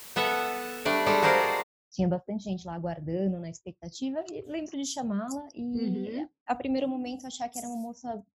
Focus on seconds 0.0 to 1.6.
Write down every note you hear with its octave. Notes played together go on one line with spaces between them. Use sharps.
B3 A4 E5 F#5
G3 A3 D4 D5
G3 G#3 A4
F#4 G#4 A#4 C5 D5 F5